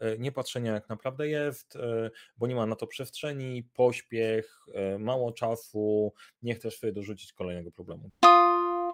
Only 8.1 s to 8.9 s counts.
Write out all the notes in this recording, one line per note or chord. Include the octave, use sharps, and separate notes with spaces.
F4 D#6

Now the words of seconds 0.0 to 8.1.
nie patrzenia jak naprawdę jest, bo nie ma na to przestrzeni, pośpiech, mało czasu, nie chcesz sobie dorzucić kolejnego problemu.